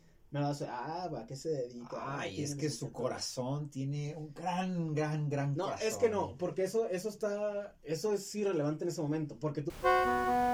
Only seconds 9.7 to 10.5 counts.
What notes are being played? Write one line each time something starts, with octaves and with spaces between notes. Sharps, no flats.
F#4 C5
B3
B3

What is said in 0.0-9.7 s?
Me baso, ah, va, ¿a qué se dedica? Ah, Ay, es no que su corazón tiene un gran, gran, gran No, corazón. es que no, porque eso, eso está, eso es irrelevante en ese momento, porque tú